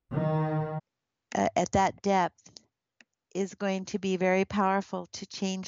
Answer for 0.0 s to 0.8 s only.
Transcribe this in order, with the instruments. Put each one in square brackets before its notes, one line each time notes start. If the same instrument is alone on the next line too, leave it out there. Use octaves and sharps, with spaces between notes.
[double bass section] D#3